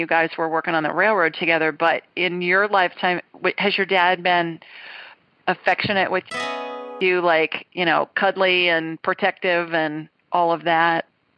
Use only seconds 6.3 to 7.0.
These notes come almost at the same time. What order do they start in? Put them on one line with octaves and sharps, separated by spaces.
E5 B3 D#5 G#4 C#4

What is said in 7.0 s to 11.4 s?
you, like you know, cuddly and protective and all of that?